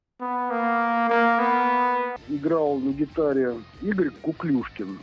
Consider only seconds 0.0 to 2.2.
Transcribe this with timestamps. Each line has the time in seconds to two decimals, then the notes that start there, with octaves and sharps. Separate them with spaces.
0.20 B3
0.50 A#3
1.10 A#3
1.39 B3